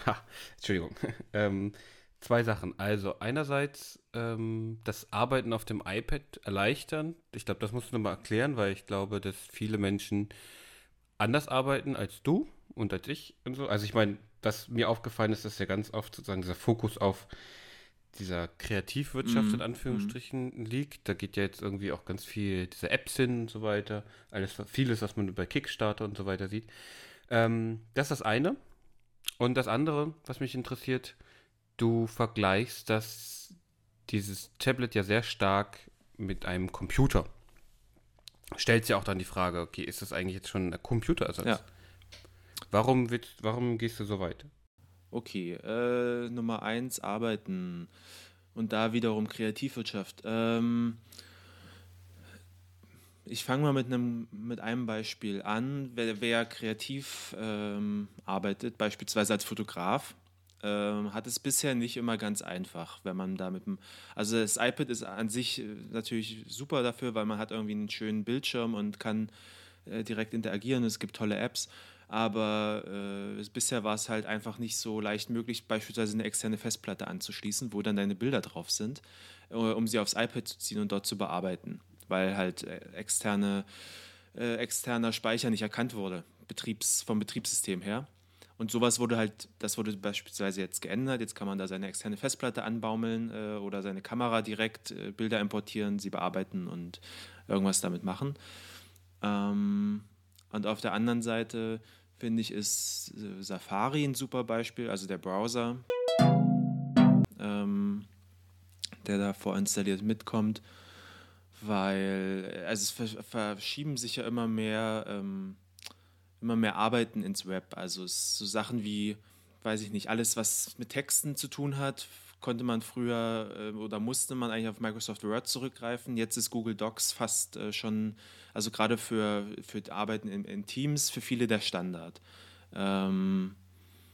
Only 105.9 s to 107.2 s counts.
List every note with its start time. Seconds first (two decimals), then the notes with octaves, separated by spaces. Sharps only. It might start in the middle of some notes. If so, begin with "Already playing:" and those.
Already playing: B4
106.08 E5
106.19 C#3 E3 G3 B3 F5
106.96 C3 D#3 G3 B3 E5